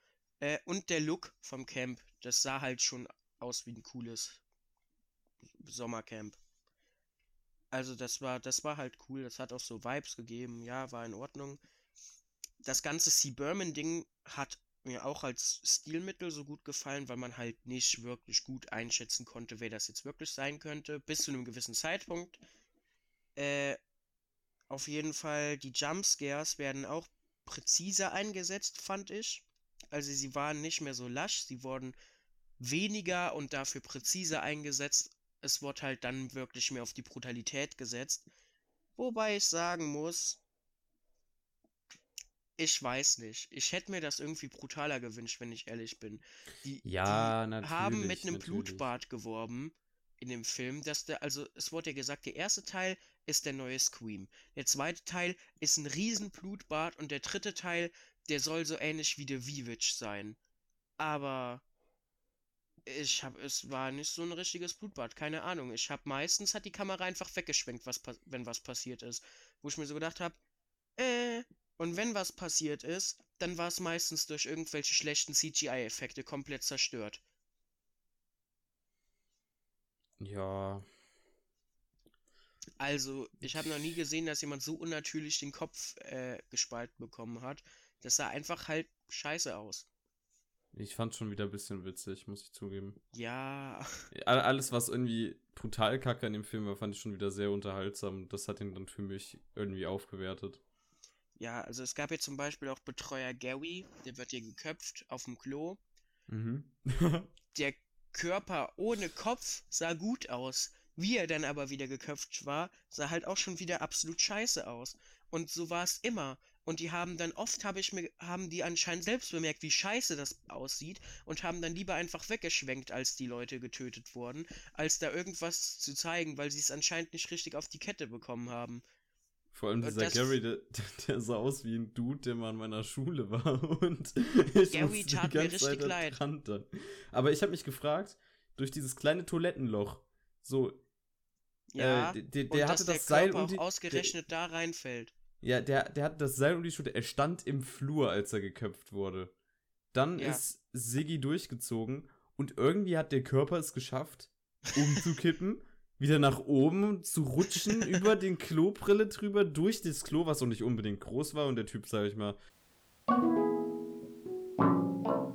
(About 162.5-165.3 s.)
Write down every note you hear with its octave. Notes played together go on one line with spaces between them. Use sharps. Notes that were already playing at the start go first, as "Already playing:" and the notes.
A#3 B3 C#5 F#5
E4
G#4
F#4
A1 B2 D3 F3 G3 C#4
C2 A3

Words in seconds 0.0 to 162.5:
Äh, und der Look vom Camp, das sah halt schon aus wie ein cooles Sommercamp. Also das war, das war halt cool. Das hat auch so Vibes gegeben. Ja, war in Ordnung. Das ganze Sea Berman-Ding hat mir auch als Stilmittel so gut gefallen, weil man halt nicht wirklich gut einschätzen konnte, wer das jetzt wirklich sein könnte, bis zu einem gewissen Zeitpunkt. Äh, auf jeden Fall, die Jumpscares werden auch präziser eingesetzt, fand ich. Also sie waren nicht mehr so lasch, sie wurden weniger und dafür präziser eingesetzt. Es wurde halt dann wirklich mehr auf die Brutalität gesetzt. Wobei ich sagen muss, ich weiß nicht. Ich hätte mir das irgendwie brutaler gewünscht, wenn ich ehrlich bin. Die, Ja, die haben mit einem natürlich. Blutbad geworben in dem Film, dass der, also es wurde ja gesagt, der erste Teil ist der neue Scream. Der zweite Teil ist ein riesen Blutbad und der dritte Teil, der soll so ähnlich wie The Vivitch sein. Aber ich hab, es war nicht so ein richtiges Blutbad, keine Ahnung. Ich hab meistens hat die Kamera einfach weggeschwenkt, was, wenn was passiert ist. Wo ich mir so gedacht hab, äh, und wenn was passiert ist, dann war es meistens durch irgendwelche schlechten CGI-Effekte komplett zerstört. Ja. Also, ich habe noch nie gesehen, dass jemand so unnatürlich den Kopf äh, gespalten bekommen hat. Das sah einfach halt scheiße aus. Ich fand's schon wieder ein bisschen witzig, muss ich zugeben. Ja, All- Alles, was irgendwie brutal kacke in dem Film war, fand ich schon wieder sehr unterhaltsam. Das hat ihn dann für mich irgendwie aufgewertet. Ja, also es gab hier zum Beispiel auch Betreuer Gary, der wird hier geköpft auf dem Klo. Mhm. Der Körper ohne Kopf sah gut aus. Wie er dann aber wieder geköpft war, sah halt auch schon wieder absolut scheiße aus. Und so war es immer. Und die haben dann oft, habe ich mir, haben die anscheinend selbst bemerkt, wie scheiße das aussieht und haben dann lieber einfach weggeschwenkt, als die Leute getötet wurden, als da irgendwas zu zeigen, weil sie es anscheinend nicht richtig auf die Kette bekommen haben. Vor allem dieser das- Gary, der, der sah aus wie ein Dude, der mal in meiner Schule war. Und ich Gary tat mir richtig Zeit leid. dann. Aber ich habe mich gefragt, durch dieses kleine Toilettenloch, so, Ja, äh, der, der hatte der das Seil um die, ausgerechnet da reinfällt. Ja, der, der hat das Seil um die Schulter. Er stand im Flur, als er geköpft wurde. Dann Ja. ist Siggi durchgezogen und irgendwie hat der Körper es geschafft, umzukippen, wieder nach oben zu rutschen, über den Klobrille drüber, durch das Klo, was auch nicht unbedingt groß war und der Typ, sag ich mal,